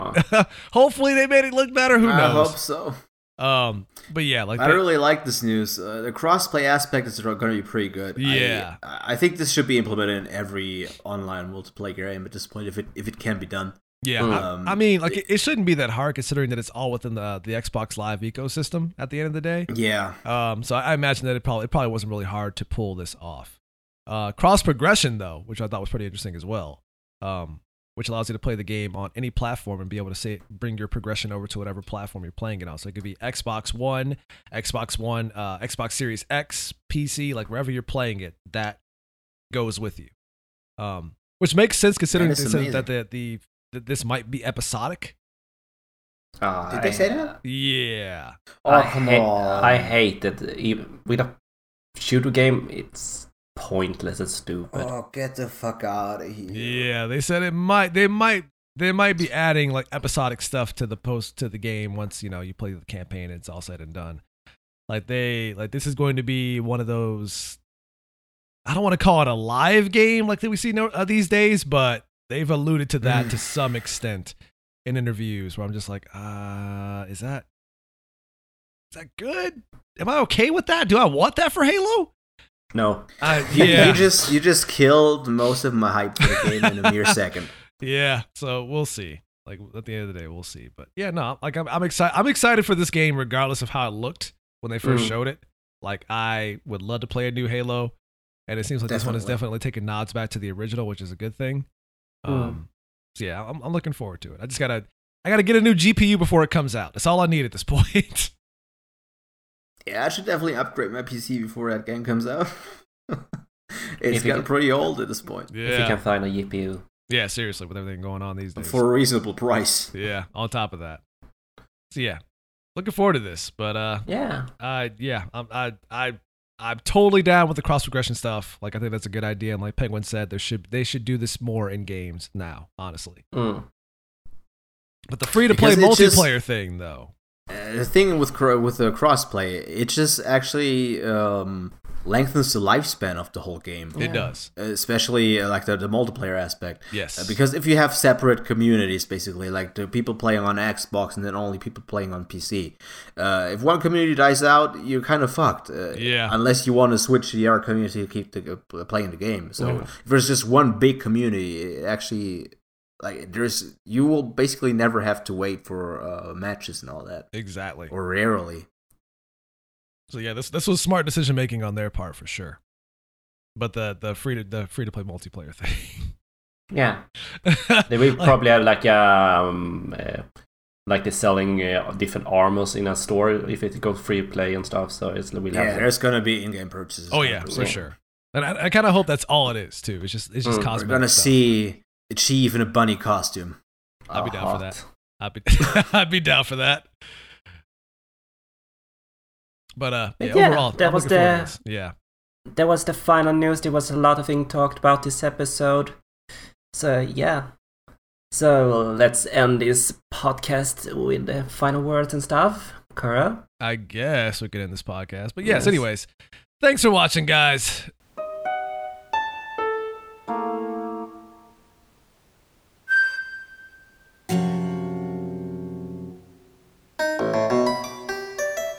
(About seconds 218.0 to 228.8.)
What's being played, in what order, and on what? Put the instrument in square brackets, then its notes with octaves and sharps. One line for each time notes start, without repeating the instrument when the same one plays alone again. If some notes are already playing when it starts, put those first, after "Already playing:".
[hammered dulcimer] D#5
F#5
[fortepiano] A5
A4
[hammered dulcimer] A3 A#3 E4 F5
[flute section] G6
[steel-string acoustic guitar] F#2 C3 F3 F#4
[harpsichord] D#4
A1
A2
B2
B5
D6
G4
D5
E5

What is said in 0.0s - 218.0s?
Oh. hopefully they made it look better. Who knows? I hope so. Um, but yeah, like I they- really like this news. Uh, the crossplay aspect is going to be pretty good. Yeah. I, I think this should be implemented in every online multiplayer game at this point, if it if it can be done. Yeah. Mm. I, Um, I mean, like it, it shouldn't be that hard considering that it's all within the the Xbox Live ecosystem. At the end of the day, Yeah, Um, so I I imagine that it probably it probably wasn't really hard to pull this off. Uh, cross progression though, which I thought was pretty interesting as well, um, which allows you to play the game on any platform and be able to say bring your progression over to whatever platform you're playing it on. So it could be Xbox One, Xbox One, uh, Xbox Series X, PC, like wherever you're playing it, that goes with you. Um, which makes sense considering That they is said amazing. that the, the that this might be episodic. Oh, Did they I- say that? Yeah. Oh I come hate, on! I hate that. Even with a shooter game, it's pointless and stupid. Oh, get the fuck out of here! Yeah, they said it might. They might. They might be adding like episodic stuff to the post to the game once you know you play the campaign and it's all said and done. Like they like this is going to be one of those. I don't want to call it a live game like that we see no, uh, these days, but they've alluded to that to some extent in interviews where I'm just like, uh, is that is that good? Am I okay with that? Do I want that for Halo? No, Uh, You, yeah. you just you just killed most of my hype for the game in a mere second. Yeah, so we'll see. Like at the end of the day, we'll see. But yeah, no, like I'm, I'm excited. I'm excited for this game, regardless of how it looked when they first Mm. showed it. Like I would love to play a new Halo, and it seems like this one is Definitely. definitely taking nods back to the original, which is a good thing. Mm. Um, so yeah, I'm, I'm looking forward to it. I just gotta, I gotta get a new GPU before it comes out. That's all I need at this point. Yeah, I should definitely upgrade my PC before that game comes out. It's you gotten pretty old at this point Yeah. if you can find a GPU. yeah, seriously, with everything going on these days. for a reasonable price. yeah, on top of that. So yeah, looking forward to this. But uh, Yeah. Uh, yeah, I'm, I, I, I'm totally down with the cross progression stuff. Like, I think that's a good idea. And like Penguin said, there should they should do this more in games now, honestly. Mm. But the free to play it just- multiplayer thing, though, Uh, the thing with with the crossplay, it just actually um, lengthens the lifespan of the whole game, it Yeah. does. especially uh, like the, the multiplayer aspect. Yes, Uh, because if you have separate communities, basically, like the people playing on Xbox and then only people playing on PC, uh, if one community dies out, you're kind of fucked. Uh, Yeah. Unless you want to switch to the other community to keep the, uh, playing the game. So Mm. if there's just one big community, it actually like there's you will basically never have to wait for uh, matches and all that, Exactly. or rarely. So yeah, this this was smart decision making on their part for sure. But the the free to the free to play multiplayer thing. Yeah, they will probably have like um, uh, like they're selling uh, different armors in a store if it goes free play and stuff. So it's we'll Yeah, have there's gonna be in-game purchases. Oh yeah, for Yeah. sure. And I, I kind of hope that's all it is too. It's just it's just Mm. We're We're gonna stuff. see Achieve in a bunny costume. I'll be Oh, down for that. I'd be I'd be down for that. But uh, yeah, yeah, overall, that I'm was looking forward to the- yeah. That was the final news. There was a lot of things talked about this episode. So yeah. So let's end this podcast with the final words and stuff. Kura. I guess we could end this podcast. But yes, Yes. anyways, thanks for watching, guys.